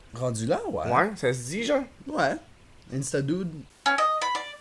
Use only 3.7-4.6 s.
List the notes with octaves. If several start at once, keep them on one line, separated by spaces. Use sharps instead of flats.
C#4
D#5
B5
D5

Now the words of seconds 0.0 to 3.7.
Rendu là, ouais. Ouais, ça se dit, genre. Ouais. Insta dude,